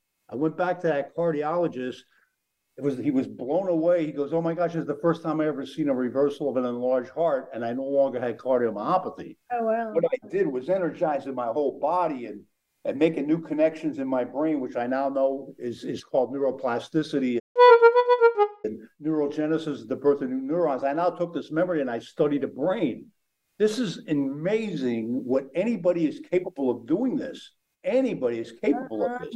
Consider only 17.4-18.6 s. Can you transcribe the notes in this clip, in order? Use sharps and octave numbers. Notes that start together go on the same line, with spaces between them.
B4
A#4
A#4
B4
B4
A#4
G#4